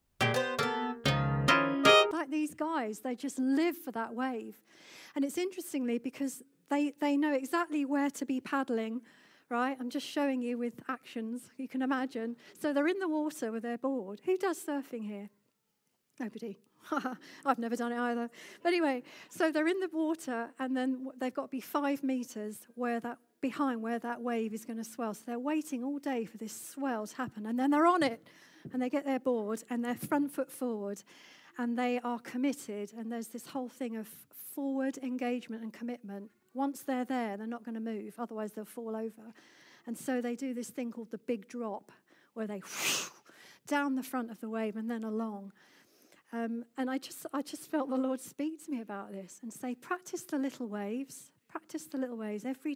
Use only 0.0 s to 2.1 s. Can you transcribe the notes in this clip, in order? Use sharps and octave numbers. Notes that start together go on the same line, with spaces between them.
A#2 G#3 G4
B3 C5
A#3 B3 A4
C#2 D#3 F3 D#4
C#4 E4 F4 C#5 D#5
G4 G#4 A#4 C5 D#5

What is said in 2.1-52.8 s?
like these guys, they just live for that wave. And it's interestingly because they, they know exactly where to be paddling right? I'm just showing you with actions, you can imagine. So they're in the water with their board. Who does surfing here? Nobody. I've never done it either. But anyway, so they're in the water, and then they've got to be five meters where that behind where that wave is going to swell. So they're waiting all day for this swell to happen, and then they're on it, and they get their board and they're front foot forward, and they are committed. And there's this whole thing of forward engagement and commitment. Once they're there, they're not going to move, otherwise, they'll fall over. And so they do this thing called the big drop, where they whoosh, down the front of the wave and then along. Um, and I just, I just felt the Lord speak to me about this and say, practice the little waves, practice the little waves every